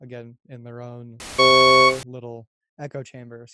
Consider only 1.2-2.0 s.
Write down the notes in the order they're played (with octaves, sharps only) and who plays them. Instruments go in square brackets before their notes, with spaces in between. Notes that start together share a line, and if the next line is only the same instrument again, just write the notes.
[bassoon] C3 [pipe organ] C#6